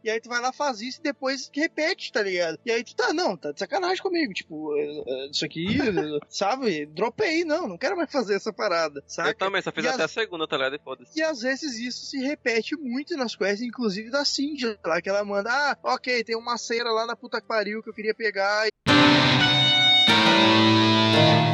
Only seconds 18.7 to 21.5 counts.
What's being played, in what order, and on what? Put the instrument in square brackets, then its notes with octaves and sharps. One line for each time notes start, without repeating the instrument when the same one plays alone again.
[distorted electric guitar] C3 B3 [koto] C4 D4 C5
[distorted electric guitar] F#5
[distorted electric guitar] A3 E4 [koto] A#4 G5 A5
[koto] G3 B4
A#2 D#3